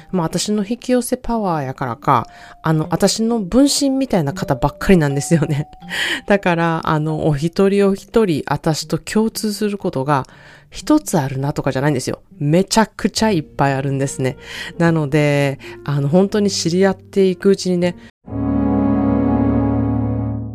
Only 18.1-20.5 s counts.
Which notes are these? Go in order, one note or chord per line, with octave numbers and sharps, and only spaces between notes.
D2 A2 G#3 A#3 B3 C#4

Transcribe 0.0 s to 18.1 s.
まあ私の引き寄せパワーやからか、あの、私の分身みたいな方ばっかりなんですよね。だから、あの、お一人お一人私と共通することが一つあるなとかじゃないんですよ。めちゃくちゃいっぱいあるんですね。なので、あの、本当に知り合っていくうちにね、